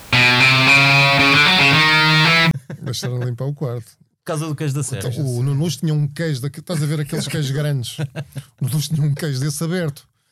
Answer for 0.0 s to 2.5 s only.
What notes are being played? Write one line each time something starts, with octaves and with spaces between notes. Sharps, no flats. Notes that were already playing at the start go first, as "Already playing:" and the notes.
B2
C3
C#3
C#3
D3
F#3
C#3
D#3
E3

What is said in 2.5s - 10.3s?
Deixaram de limpar o quarto. Por causa do queijo da serra. Então, o Nuno tinha um queijo daqui, estás a ver aqueles queijos grandes. O Nuno tinha um queijo desse aberto.